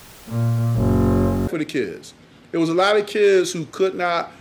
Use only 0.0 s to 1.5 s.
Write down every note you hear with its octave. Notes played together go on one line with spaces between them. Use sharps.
A#2
F#1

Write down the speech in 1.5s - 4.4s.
for the kids. There was a lot of kids who could not